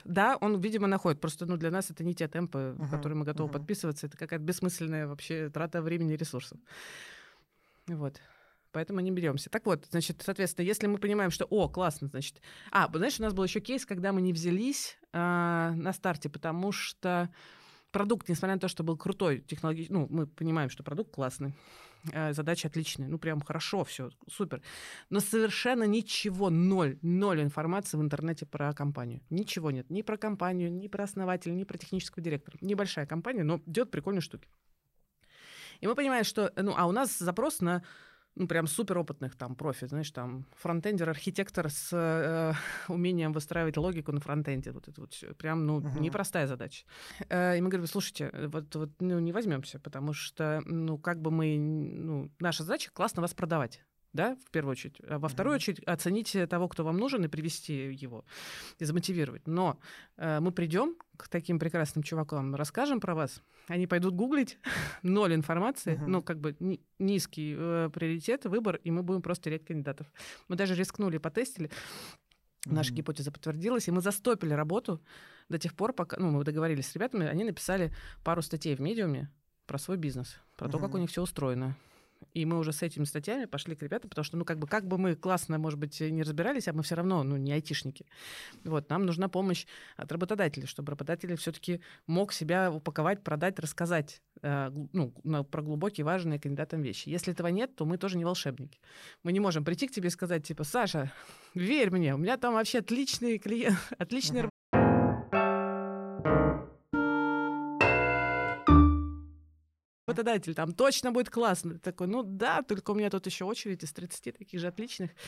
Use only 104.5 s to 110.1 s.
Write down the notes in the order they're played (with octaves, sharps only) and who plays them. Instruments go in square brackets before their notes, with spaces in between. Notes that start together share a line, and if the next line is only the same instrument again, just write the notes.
[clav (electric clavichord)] E2 G#2 B2 A#3 C4
G3 C#5 E5 F5 A5
C2 D3 D#3
[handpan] D4 [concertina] A#4
[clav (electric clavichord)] B1 [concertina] B4 F5 [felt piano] E7
[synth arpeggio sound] D#2 D4 D6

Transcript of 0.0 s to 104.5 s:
Да, он, видимо, находит. Просто ну, для нас это не те темпы, Мгм, которые мы готовы мгм. подписываться. Это какая-то бессмысленная вообще трата времени и ресурсов. Вот. Поэтому не беремся. Так вот, значит, соответственно, если мы понимаем, что, о, классно, значит... А, знаешь, у нас был еще кейс, когда мы не взялись а, на старте, потому что продукт, несмотря на то, что был крутой технологический, ну, мы понимаем, что продукт классный, э, задачи отличные, ну, прям хорошо, все, супер. Но совершенно ничего, ноль, ноль информации в интернете про компанию. Ничего нет. Ни про компанию, ни про основателя, ни про технического директора. Небольшая компания, но делает прикольные штуки. И мы понимаем, что, ну, а у нас запрос на ну, прям суперопытных там профи, знаешь, там фронтендер, архитектор с э, умением выстраивать логику на фронтенде. Вот это вот всё. прям, ну, Мгм. непростая задача. Э, и мы говорим, слушайте, вот, вот ну, не возьмемся, потому что, ну, как бы мы, ну, наша задача классно вас продавать. Да, в первую очередь. А во вторую Мгм. очередь оценить того, кто вам нужен, и привести его, и замотивировать. Но э, мы придем к таким прекрасным чувакам, расскажем про вас, они пойдут гуглить, ноль информации, Мгм. ну, как бы ни- низкий э, приоритет, выбор, и мы будем просто терять кандидатов. Мы даже рискнули, потестили, наша Мгм. гипотеза подтвердилась, и мы застопили работу до тех пор, пока, ну, мы договорились с ребятами, они написали пару статей в медиуме про свой бизнес, про то, как у них все устроено. И мы уже с этими статьями пошли к ребятам, потому что, ну, как бы, как бы мы классно, может быть, не разбирались, а мы все равно, ну, не айтишники. Вот, нам нужна помощь от работодателей, чтобы работодатель все-таки мог себя упаковать, продать, рассказать, э, ну, про глубокие, важные кандидатам вещи. Если этого нет, то мы тоже не волшебники. Мы не можем прийти к тебе и сказать, типа, Саша, верь мне, у меня там вообще отличный клиент, отличный Мгм.